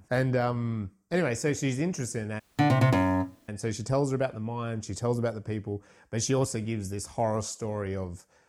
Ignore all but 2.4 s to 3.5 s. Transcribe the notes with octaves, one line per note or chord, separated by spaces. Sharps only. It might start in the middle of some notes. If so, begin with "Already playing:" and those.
D3
C3
C3
F#2